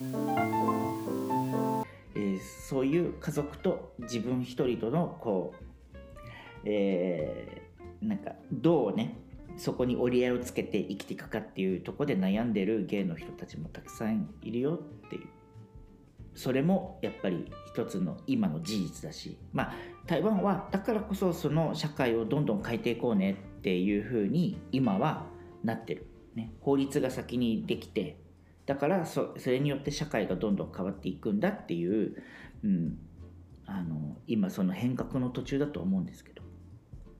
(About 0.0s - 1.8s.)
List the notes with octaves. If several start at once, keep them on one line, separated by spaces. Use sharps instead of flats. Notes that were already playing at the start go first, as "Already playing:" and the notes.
Already playing: C3
A3 D4
G5
A2 F5
A5
A3 C4
C6
A2
G3 C4
C3 A5
A3 C4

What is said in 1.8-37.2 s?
えー、そういう家族と自分一人とのこう、えー、なんかどうねそこに折り合いをつけて生きていくかっていうとこで悩んでる芸の人たちもたくさんいるよっていうそれもやっぱり一つの今の事実だしまあ台湾はだからこそその社会をどんどん変えていこうねっていうふうに今はなってる、ね、法律が先にできてだからそれによって社会がどんどん変わっていくんだっていう、うん、あの今その変革の途中だと思うんですけど。